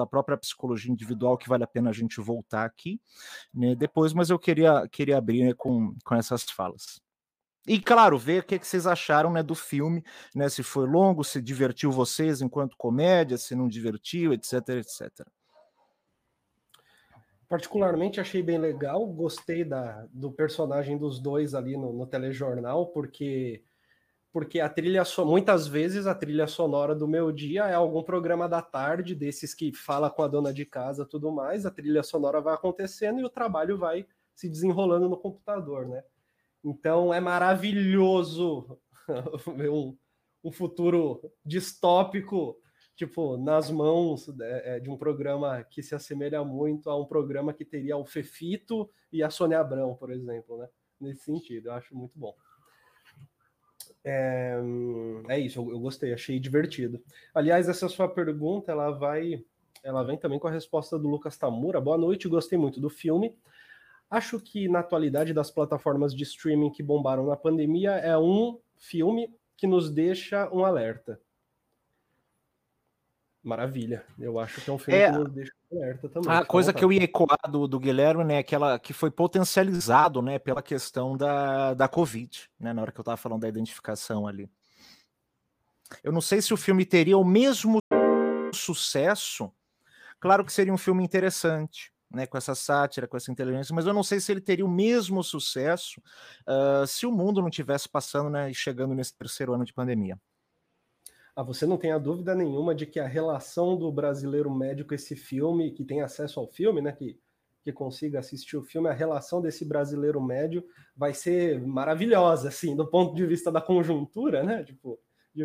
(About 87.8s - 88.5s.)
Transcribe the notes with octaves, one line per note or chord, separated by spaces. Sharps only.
A#3 D#4 G4 C5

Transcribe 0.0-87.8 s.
da própria psicologia individual, que vale a pena a gente voltar aqui né, depois, mas eu queria, queria abrir né, com, com essas falas. E claro, ver o que, que vocês acharam né, do filme, né? Se foi longo, se divertiu vocês enquanto comédia, se não divertiu, etc, etc. Particularmente achei bem legal, gostei da, do personagem dos dois ali no, no telejornal, porque porque a trilha muitas vezes a trilha sonora do meu dia é algum programa da tarde desses que fala com a dona de casa tudo mais a trilha sonora vai acontecendo e o trabalho vai se desenrolando no computador né então é maravilhoso ver um, um futuro distópico, tipo, nas mãos é, é, de um programa que se assemelha muito a um programa que teria o Fefito e a Sônia Abrão, por exemplo, né? Nesse sentido, eu acho muito bom. É, é isso, eu, eu, gostei, achei divertido. Aliás, essa sua pergunta, ela vai, ela vem também com a resposta do Lucas Tamura. Boa noite, gostei muito do filme. Acho que na atualidade das plataformas de streaming que bombaram na pandemia é um filme que nos deixa um alerta. Maravilha. Eu acho que é um filme é, que nos deixa um alerta também. A coisa que eu ia ecoar do, do Guilherme, né, aquela que foi potencializado, né, pela questão da, da Covid, né, na hora que eu estava falando da identificação ali. Eu não sei se o filme teria o mesmo